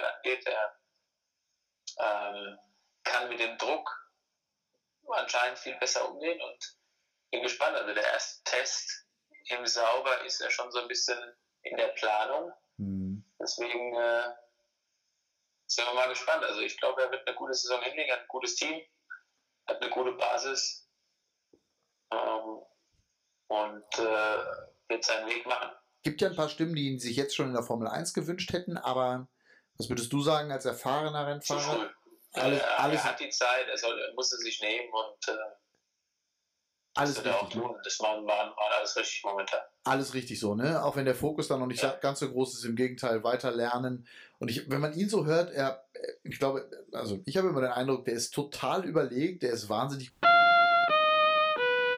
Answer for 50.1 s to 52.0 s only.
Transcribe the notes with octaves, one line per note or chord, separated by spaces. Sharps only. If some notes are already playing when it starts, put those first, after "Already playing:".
F5
D#5
B4